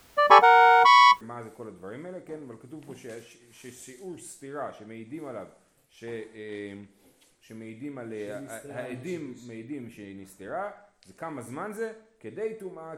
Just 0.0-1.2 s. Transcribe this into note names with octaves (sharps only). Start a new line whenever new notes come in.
D5
G4 A4 D5 G#5 B5 C#6
A#4 F#5
B5 C#6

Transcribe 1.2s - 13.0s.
מה זה כל הדברים האלה, כן, אבל כתוב פה ששיעור סתירה שמעידים עליו, ש... אה, שמעידים על, העדים מעידים שהיא נסתרה, זה כמה זמן זה? כדי טומאה,